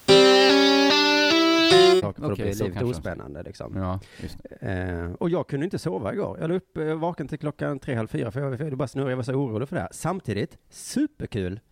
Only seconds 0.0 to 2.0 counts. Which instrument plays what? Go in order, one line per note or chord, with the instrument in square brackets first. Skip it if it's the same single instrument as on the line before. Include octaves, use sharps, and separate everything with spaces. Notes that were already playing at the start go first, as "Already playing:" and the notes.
[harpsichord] G3 G4 [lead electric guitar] C4
[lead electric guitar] C#4
D4
E4
[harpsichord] F#3 F#4 [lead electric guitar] F4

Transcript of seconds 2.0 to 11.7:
saker för okej, då blir livet ospännande liksom. Ja. Eh, och jag kunde inte sova igår. Jag la upp eh, vaken till klockan tre, halv fyra för jag, för jag bara snurrade, jag var så orolig för det här. Samtidigt, superkul.